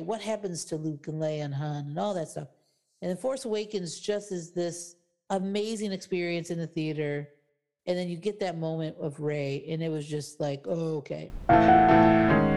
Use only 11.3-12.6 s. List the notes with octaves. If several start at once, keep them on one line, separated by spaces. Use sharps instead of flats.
A2 E3 A3 F5
F#5
A2 E3 A3
D#3 G#3 C#4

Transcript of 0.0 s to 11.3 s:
What happens to luke and leia and han and all that stuff? And then force awakens just is this amazing experience in the theater. And then you get that moment of rey and it was just like oh, okay